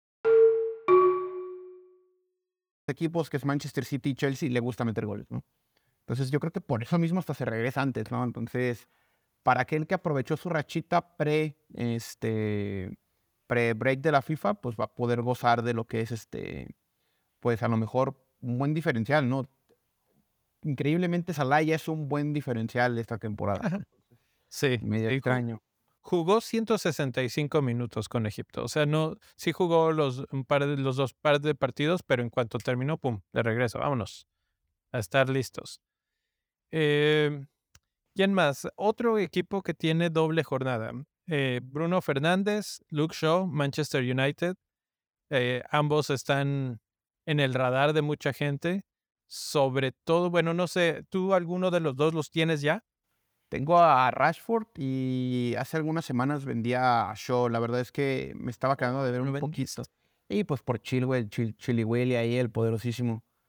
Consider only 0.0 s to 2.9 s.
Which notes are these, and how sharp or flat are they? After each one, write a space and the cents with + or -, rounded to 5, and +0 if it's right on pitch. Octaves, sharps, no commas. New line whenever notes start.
A4 +40
F#4 -15